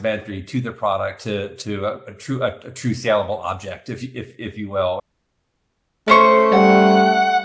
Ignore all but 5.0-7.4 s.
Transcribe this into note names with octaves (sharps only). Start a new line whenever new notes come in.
A3 C#4 C5 C#6
G3 F#5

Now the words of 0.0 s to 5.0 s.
entry, to the product, to to a, a true a, a, true saleable object, if if if you will.